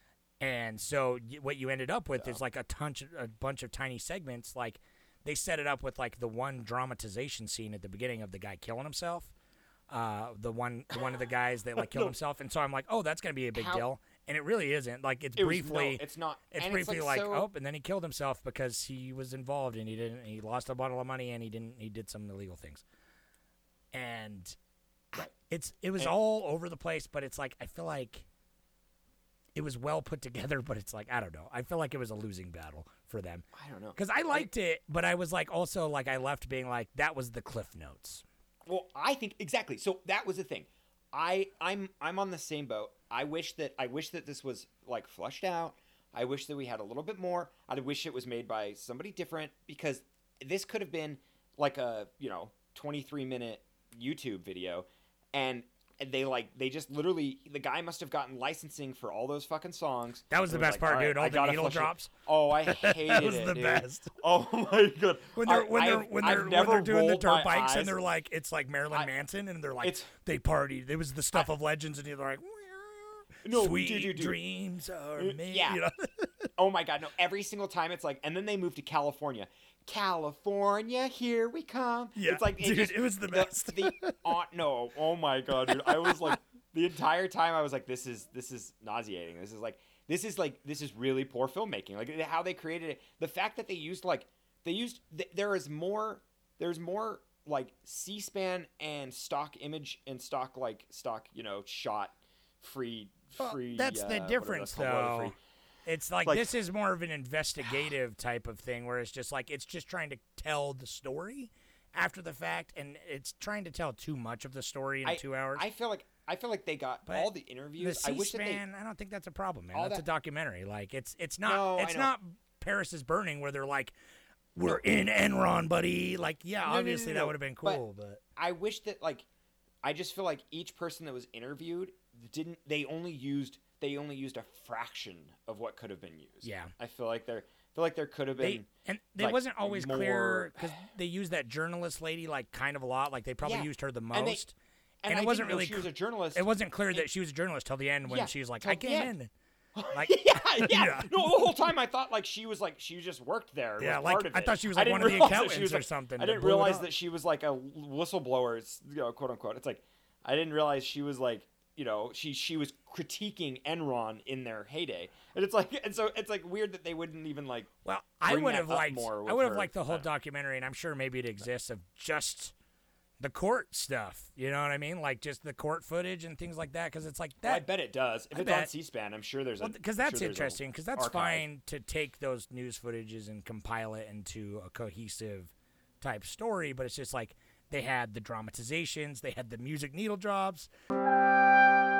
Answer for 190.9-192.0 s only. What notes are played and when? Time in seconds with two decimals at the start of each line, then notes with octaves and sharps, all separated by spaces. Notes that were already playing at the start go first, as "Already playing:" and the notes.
Already playing: G3 C4 G4
191.07 G5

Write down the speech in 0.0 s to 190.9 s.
and so what you ended up with is like a ton- a bunch of tiny segments like they set it up with like the one dramatization scene at the beginning of the guy killing himself uh, the one one of the guys that like killed No. himself, and so I'm like, oh, that's gonna be a big How- deal, and it really isn't. Like it's It was- briefly, no, it's not. It's And it's, briefly like, like, so- oh, and then he killed himself because he was involved and he didn't. He lost a bottle of money and he didn't. He did some illegal things, and it's it was And- all over the place. But it's like I feel like it was well put together, but it's like I don't know. I feel like it was a losing battle for them. I don't know. because I liked it, but I was like also like I left being like that was the cliff notes. Well, I think exactly. So that was the thing. I I'm I'm on the same boat. I wish that I wish that this was like flushed out. I wish that we had a little bit more. I wish it was made by somebody different because this could have been like a you know 23 minute YouTube video, and they like they just literally the guy must have gotten licensing for all those fucking songs. That was the And best like, part, "All right, dude, all I the needle flush it." drops. Oh, I hated that was it. the dude. best. Oh my god. when they're I- when they're when they're when they're doing the dirt bikes eyes. and they're like it's like Marilyn I- Manson and they're like It's- they partied. It was the stuff of legends and they're like No, sweet dude, dude, dude. dreams are Uh, made. yeah. you know? Oh my god, no! Every single time it's like, and then they move to California. California, here we come. Yeah, it's like dude, it was the best. The, uh, no, oh my god, dude! I was like, the entire time I was like, this is this is nauseating. This is like, this is like, this is really poor filmmaking. Like how they created it. The fact that they used like, they used th- there is more. There's more like C-SPAN and stock image and stock like stock you know shot free Well, free. that's uh, the difference, though. It's like, Like- this is more of an investigative type of thing, where it's just like it's just trying to tell the story after the fact, and it's trying to tell too much of the story in I, two hours. I feel like I feel like they got But all the interviews. The I wish that they. I don't think that's a problem, man. All That's a documentary. Like it's it's not No, it's not Paris is burning where they're like, we're in Enron, buddy. Like yeah, No, no, no, obviously no, that would have been but- cool, but, I wish that like, I just feel like each person that was interviewed didn't. They only used. They only used a fraction of what could have been used. Yeah. I feel like there. I feel like there could have they been. and it like, wasn't always more- clear because they used that journalist lady like kind of a lot. Like they probably Yeah. used her the And they- most. and it I wasn't really she was a journalist. It wasn't clear that she was a journalist till the end when Yeah, she was like, "I came in." Like, yeah, yeah, Yeah. No, the whole time I thought like she was like she just worked there. Yeah, like, I thought she was, like, one of the accountants was, or something I didn't realize that she was like a whistleblower, it's, you know, quote unquote. It's like I didn't realize she was like you know she she was critiquing Enron in their heyday, and it's like and so it's like weird that they wouldn't even like. Well, I would have liked. more I would have her. liked the whole documentary, and I'm sure maybe it exists of just the court stuff. You know what I mean? Like just the court footage and things like that. Because it's like Well, I bet it does. If I it's on bet. C-SPAN, I'm sure there's a Because I'm that's sure interesting. Because that's archive. fine to take those news footages and compile it into a cohesive type story. But it's just like they had the dramatizations, they had the music needle drops,